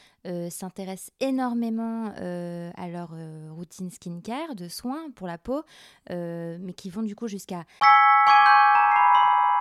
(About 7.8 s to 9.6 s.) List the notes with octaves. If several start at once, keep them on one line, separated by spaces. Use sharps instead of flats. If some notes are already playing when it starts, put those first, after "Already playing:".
G#5 C#6 E6 G#6 B6 C#7
G#5 C#6 D6 G#6 D#7
C6 C#6 G6
A#5
B5 C7
C6